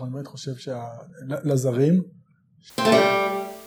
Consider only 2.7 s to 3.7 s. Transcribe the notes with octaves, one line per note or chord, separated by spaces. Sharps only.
C4
A3
G3